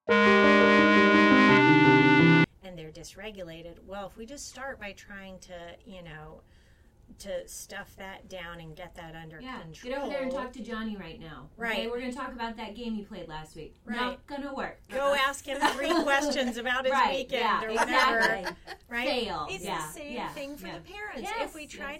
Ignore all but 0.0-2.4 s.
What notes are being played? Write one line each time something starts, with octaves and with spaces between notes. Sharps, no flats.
G#3 A#4
G4
D4
A#4
D#4
G3
D#4
C4
C3 D4
D#3
C3
C3
E3